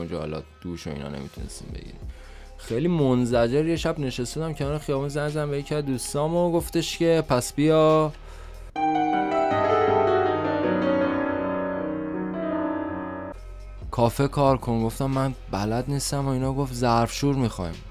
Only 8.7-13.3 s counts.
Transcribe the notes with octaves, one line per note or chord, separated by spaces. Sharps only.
D#3 G5
F#5
G3 F#5
E5
G2 D#5
G#4
A4
G2 G4
F#4
D#3 D#4
D4
F#3 B3
C#4
F#2 C#4
F#2
D#3
F#3
E4
D#4
F#2 D4
F#2